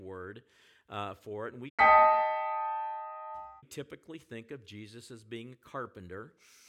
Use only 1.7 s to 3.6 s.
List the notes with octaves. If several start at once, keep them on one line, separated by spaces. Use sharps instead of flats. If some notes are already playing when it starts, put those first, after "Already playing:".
D#5 G5 A5 D#6 B6 C#7